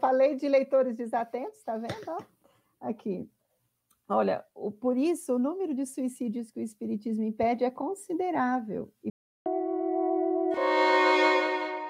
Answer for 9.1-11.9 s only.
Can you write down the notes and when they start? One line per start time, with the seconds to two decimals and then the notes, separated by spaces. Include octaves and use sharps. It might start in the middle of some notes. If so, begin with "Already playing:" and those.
9.46 E4 F#4
10.57 D#4 F#4 C5 C#5